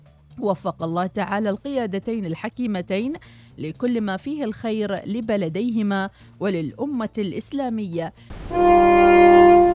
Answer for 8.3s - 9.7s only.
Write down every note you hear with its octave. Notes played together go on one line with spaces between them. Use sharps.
G2 D#3 G3 F4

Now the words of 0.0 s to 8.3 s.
وفق الله تعالى القيادتين الحكيمتين لكل ما فيه الخير لبلديهما وللأمة الإسلامية.